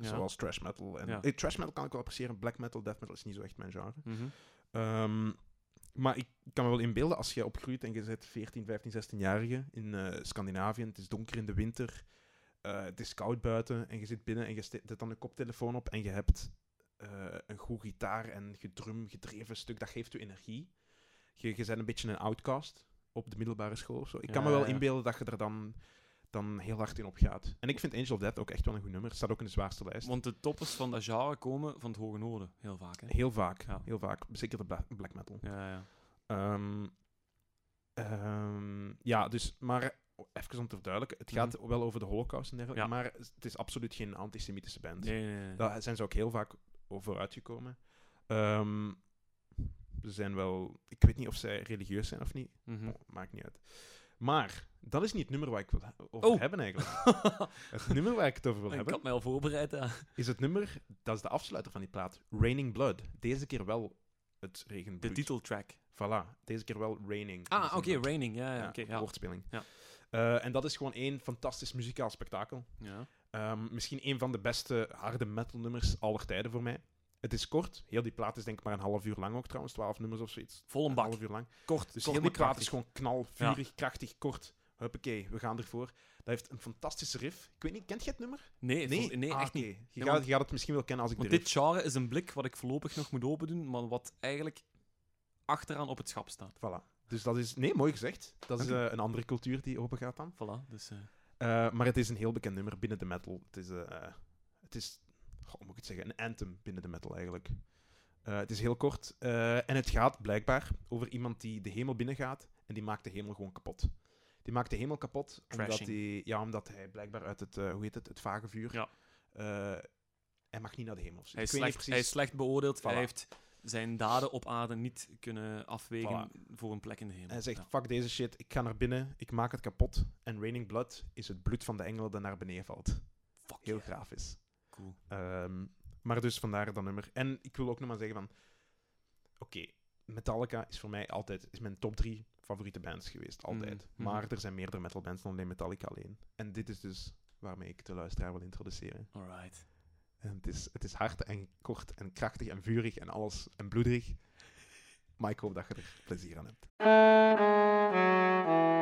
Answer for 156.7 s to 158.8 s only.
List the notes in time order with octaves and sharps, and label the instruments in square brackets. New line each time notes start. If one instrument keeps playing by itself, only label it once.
[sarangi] A3
G#3
F#3
E3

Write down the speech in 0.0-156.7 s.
Ja. zoals trash metal. En, Ja. eh, trash metal kan ik wel appreciëren, black metal, death metal is niet zo echt mijn genre. Mhm. Ehm, maar ik kan me wel inbeelden, als je opgroeit en je zit 14, 15, 16-jarige in eh, Scandinavië, het is donker in de winter, eh, het is koud buiten en je zit binnen en je zet dan een koptelefoon op en je hebt eh, een goed gitaar en gedrum, gedreven stuk, dat geeft je energie. Je, je bent een beetje een outcast op de middelbare school of zo. Ik kan me wel inbeelden dat je er dan, dan heel hard in op gaat. En ik vind Angel of Death ook echt wel een goed nummer. Het staat ook in de zwaarste lijst. Want de toppers van dat genre komen van het Hoge Noorden, heel vaak. Hè? Heel vaak, Ja. heel vaak. Zeker de bla- black metal. Ja, ja. Ehm, ehm, ja, dus, maar even om te verduidelijken, het gaat wel over de holocaust en dergelijke, Mhm. Ja. maar het is absoluut geen antisemitische band. Nee, nee, nee. Daar zijn ze ook heel vaak over uitgekomen. Ehm, ze zijn wel... Ik weet niet of zij religieus zijn of niet. Mhm. Oh, maakt niet uit. Maar, dat is niet het nummer waar ik wil over Oh. hebben eigenlijk. het nummer waar ik het over wil ik hebben, had mij al voorbereid. Ja. is het nummer... Dat is de afsluiter van die plaat. Raining Blood. Deze keer wel het De regenbloed. titeltrack. Voilà. Deze keer wel Raining. Ah, oké, Raining. Ja, ja, ja. woordspeling. Ja. Eh, en dat is gewoon één fantastisch muzikaal spektakel. Ja. Ehm, misschien een van de beste harde metal nummers aller tijden voor mij. Het is kort. Heel die plaat is denk ik maar een half uur lang ook trouwens. Twaalf nummers of zoiets. Vol een Een bak. half uur lang. Kort, Dus kort heel die plaat is gewoon knal, vurig, krachtig, kort. Huppakee, we gaan ervoor. Dat heeft een fantastische riff. Ik weet niet, kent je het nummer? Nee, vol- nee Ah, echt niet. Je, Ja, gaat, want- je gaat het misschien wel kennen als ik Want de dit genre is een blik wat ik voorlopig nog moet open doen, maar wat eigenlijk achteraan op het schap staat. riff... Voilà. Dus dat is... Nee, mooi gezegd. Dat is eh, een andere cultuur die open gaat dan. Voilà, dus... eh, Eh, maar het is een heel bekend nummer binnen de metal. Het is, het is hoe moet ik het zeggen, een anthem binnen de metal eigenlijk. Eh, het is heel kort eh, en het gaat blijkbaar over iemand die de hemel binnengaat en die maakt de hemel gewoon kapot. Die maakt de hemel kapot omdat hij, ja, omdat hij blijkbaar uit het, eh, hoe heet het, het vage vuur. Ja. hij mag niet naar de hemel. Hij is, slecht, hij is slecht beoordeeld. Hij heeft zijn daden op aarde niet kunnen afwegen voor een plek in de hemel. Hij zegt, Ja. fuck deze shit, ik ga naar binnen, ik maak het kapot. En Raining Blood is het bloed van de engel dat naar beneden valt. Fuck Heel yeah. grafisch. Cool. Ehm, maar dus vandaar dat nummer. En ik wil ook nog maar zeggen van... Oké, Metallica is voor mij altijd... Is mijn top drie favoriete bands geweest. Altijd. Mhm. Maar er zijn meerdere metalbands dan alleen Metallica alleen. En dit is dus waarmee ik de luisteraar wil introduceren. Alright. En het is, het is hard en kort en krachtig en vurig en alles en bloederig. Maar ik hoop dat je er plezier aan hebt.